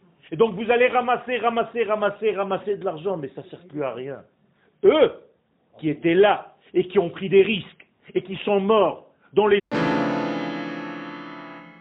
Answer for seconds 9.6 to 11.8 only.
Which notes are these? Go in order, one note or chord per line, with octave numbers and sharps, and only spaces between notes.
C#3 E3 F3 A3 C4 D4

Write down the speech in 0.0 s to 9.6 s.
Et donc vous allez ramasser, ramasser, ramasser, ramasser de l'argent, mais ça ne sert plus à rien. Eux, qui étaient là et qui ont pris des risques et qui sont morts dans les